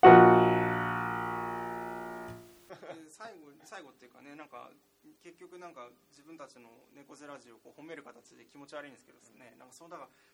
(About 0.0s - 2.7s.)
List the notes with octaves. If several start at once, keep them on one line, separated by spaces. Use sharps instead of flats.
A#1 F#4 F#5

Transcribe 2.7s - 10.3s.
ん。で最後最後っていうかねなんか結局なんか自分たちの猫背ラジオをこう褒める形で気持ち悪いんですけどですね、なんかそのだから